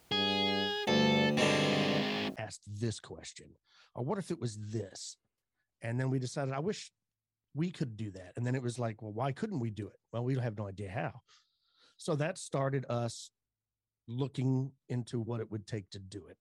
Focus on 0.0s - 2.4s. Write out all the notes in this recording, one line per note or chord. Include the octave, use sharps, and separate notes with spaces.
G2 G#4
D2 G2 A4
G2 B2 D3 G#3 C4
G#1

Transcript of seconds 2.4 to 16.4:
asked this question, or what if it was this?" And then we decided, I wish we could do that. And then it was like, well, why couldn't we do it? Well, we have no idea how. So that started us looking into what it would take to do it.